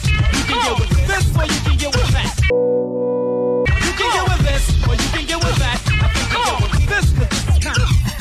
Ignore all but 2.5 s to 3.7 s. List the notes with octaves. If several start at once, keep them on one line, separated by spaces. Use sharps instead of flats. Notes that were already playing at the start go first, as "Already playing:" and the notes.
Already playing: B2 F#3 B3 D4 B4
B4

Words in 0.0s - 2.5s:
You can get with this, or you can get with that.